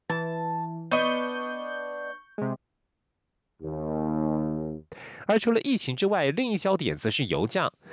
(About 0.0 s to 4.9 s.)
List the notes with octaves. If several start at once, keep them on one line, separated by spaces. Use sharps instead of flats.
E3 A5
B3 D4 D#5 C#6 G6
C3 G#3
D#2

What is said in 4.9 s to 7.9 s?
而除了疫情之外，另一焦点则是油价。